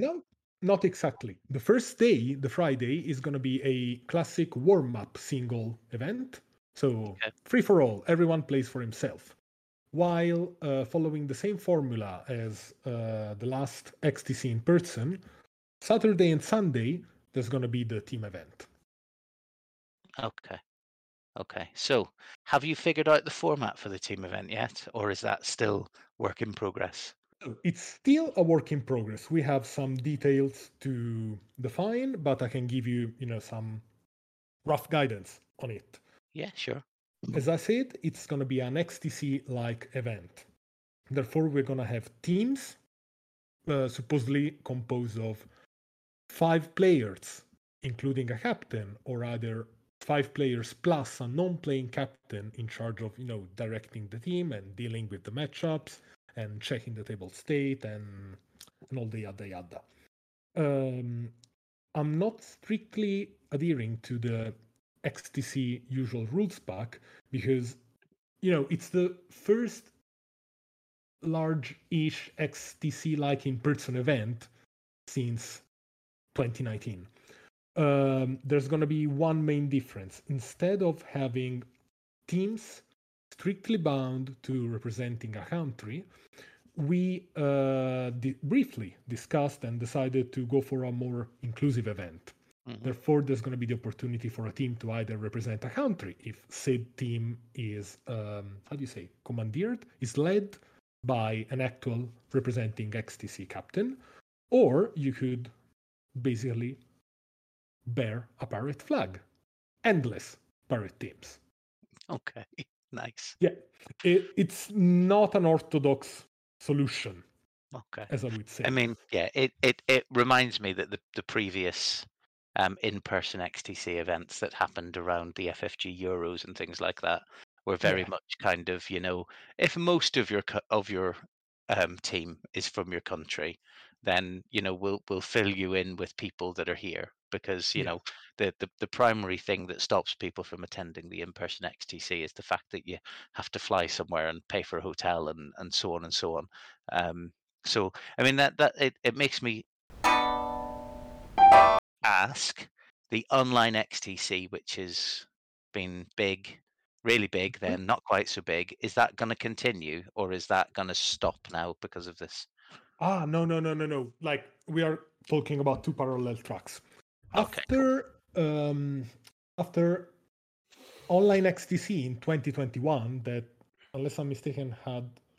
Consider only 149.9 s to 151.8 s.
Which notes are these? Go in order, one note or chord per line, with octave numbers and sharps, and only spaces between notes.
B2 B3 D4 A4
G5
A3 G4 B4 D5 E5